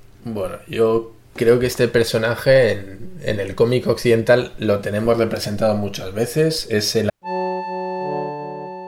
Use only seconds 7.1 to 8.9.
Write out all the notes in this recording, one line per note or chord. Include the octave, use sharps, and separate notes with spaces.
F#3 A5
F#3
D3
F#3